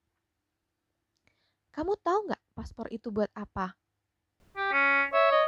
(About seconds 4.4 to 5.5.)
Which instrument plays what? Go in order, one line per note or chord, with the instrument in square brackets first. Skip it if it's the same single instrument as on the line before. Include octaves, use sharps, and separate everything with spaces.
[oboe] G4
C#4
[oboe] C#5 [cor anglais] E5
[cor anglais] D#5